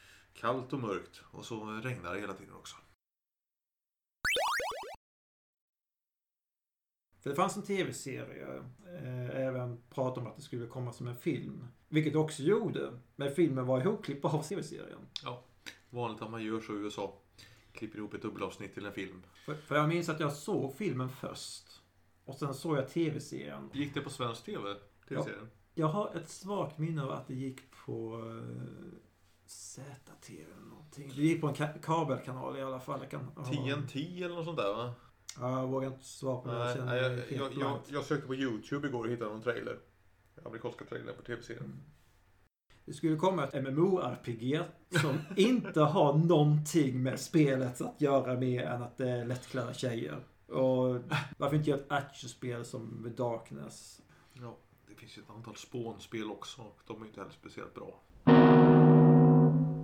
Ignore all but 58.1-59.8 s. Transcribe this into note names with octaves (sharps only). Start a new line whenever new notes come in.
D#3 B3 C4 F#4 A#4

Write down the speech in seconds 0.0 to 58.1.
Kallt och mörkt. Och så regnade det hela tiden också. För det fanns en tv-serie, eh, även prat om att det skulle komma som en film. Vilket det också gjorde. Men filmen var ihopklippt av tv-serien. Vanligt att man gör så i USA. Klipper ihop ett dubbelavsnitt till en film. För, för jag minns att jag såg filmen först. Och sen såg jag tv-serien. Gick det på svensk TV? TV-serien? Jag har ett svagt minne av att det gick på eh, ZTV eller någonting. Det gick på en ka- kabelkanal i alla fall. Jag kan. TNT eller något sånt där va? Ja, jag vågar inte svara på det. Jag Nej, känner nej, jag, jag, jag, jag sökte på YouTube igår och hittade någon trailer. Amerikanska trailern på tv-serien. Mm. Det skulle komma ett MMORPG som inte har någonting med spelet att göra mer än att det är lättklädda tjejer. Och varför inte göra ett actionspel som The Darkness? Ja, det finns ju ett antal spånspel också. och De är inte heller speciellt bra.